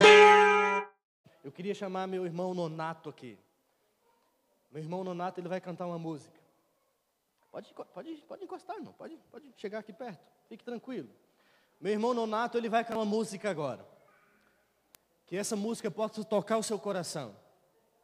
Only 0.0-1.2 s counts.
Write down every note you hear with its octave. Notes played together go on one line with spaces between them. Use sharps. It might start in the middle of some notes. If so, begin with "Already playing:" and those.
G3 G#4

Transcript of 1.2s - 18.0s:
Eu queria chamar meu irmão Nonato aqui. Meu irmão Nonato, ele vai cantar uma música. Pode, pode, pode encostar, irmão. Pode, pode chegar aqui perto. Fique tranquilo. Meu irmão Nonato, ele vai cantar uma música agora. Que essa música possa tocar o seu coração.